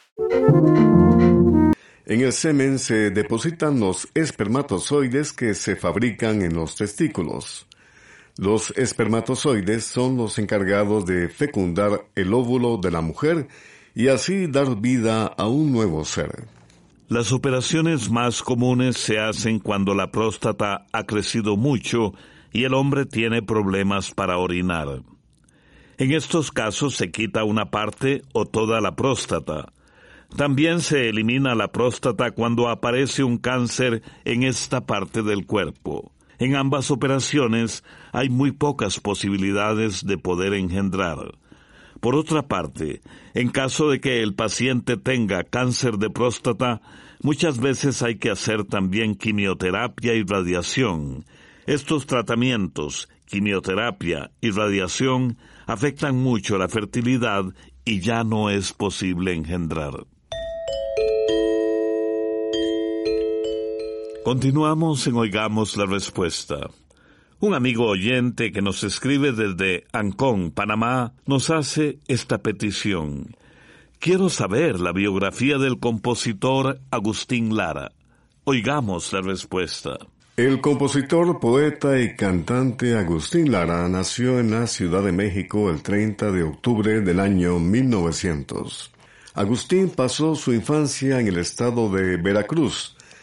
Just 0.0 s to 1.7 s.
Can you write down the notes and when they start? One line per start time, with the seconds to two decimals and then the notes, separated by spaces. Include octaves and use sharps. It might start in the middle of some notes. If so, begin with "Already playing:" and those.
0.18 F#4 A4
0.29 C4 A#4
0.41 A4
0.48 D#3 F4
0.63 D#4 F4
0.78 A3
0.93 F2
1.07 A#3
1.22 F3
1.37 F2
1.45 F4
1.51 D#4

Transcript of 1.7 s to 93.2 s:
En el semen se depositan los espermatozoides que se fabrican en los testículos. Los espermatozoides son los encargados de fecundar el óvulo de la mujer y así dar vida a un nuevo ser. Las operaciones más comunes se hacen cuando la próstata ha crecido mucho y el hombre tiene problemas para orinar. En estos casos se quita una parte o toda la próstata. También se elimina la próstata cuando aparece un cáncer en esta parte del cuerpo. En ambas operaciones hay muy pocas posibilidades de poder engendrar. Por otra parte, en caso de que el paciente tenga cáncer de próstata, muchas veces hay que hacer también quimioterapia y radiación, estos tratamientos, quimioterapia y radiación, afectan mucho la fertilidad y ya no es posible engendrar. Continuamos en Oigamos la Respuesta. Un amigo oyente que nos escribe desde Ancón, Panamá, nos hace esta petición. Quiero saber la biografía del compositor Agustín Lara. Oigamos la respuesta. El compositor, poeta y cantante Agustín Lara nació en la Ciudad de México el 30 de octubre del año 1900. Agustín pasó su infancia en el estado de Veracruz,